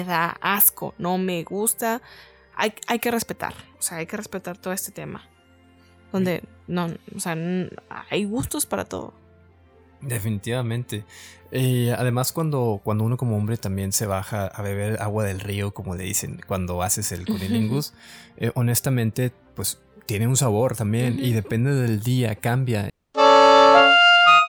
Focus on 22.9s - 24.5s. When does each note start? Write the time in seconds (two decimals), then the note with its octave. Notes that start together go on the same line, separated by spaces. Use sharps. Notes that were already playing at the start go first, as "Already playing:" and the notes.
23.17 C#4 A4 D5
23.74 F5
24.27 D#6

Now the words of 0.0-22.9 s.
da asco, no me gusta. Hay, hay que respetar. O sea, hay que respetar todo este tema. Donde, no, o sea, hay gustos para todo. Definitivamente. Eh, además, cuando, cuando uno como hombre también se baja a beber agua del río, como le dicen, cuando haces el cunilingus, eh, honestamente, pues tiene un sabor también y depende del día, cambia.